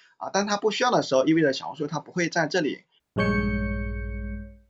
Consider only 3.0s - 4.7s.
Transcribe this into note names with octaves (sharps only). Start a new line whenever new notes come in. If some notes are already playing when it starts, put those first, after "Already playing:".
A#1 G2 G#3 C#5 G6 C#7